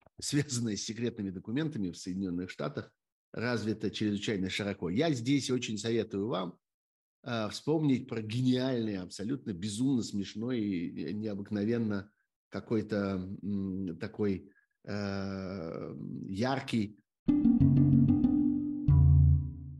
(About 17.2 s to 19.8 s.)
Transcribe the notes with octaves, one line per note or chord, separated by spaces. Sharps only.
B3 D4
A#3 C#4
F#2 C#3 A#3 C#4
B3 D4
A#3 C#4
B3 D4
B3 D4
E2 C#3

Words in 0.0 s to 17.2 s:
связанная с секретными документами в Соединенных Штатах, развита чрезвычайно широко. Я здесь очень советую вам э, вспомнить про гениальный, абсолютно безумно смешной и необыкновенно какой-то такой э, яркий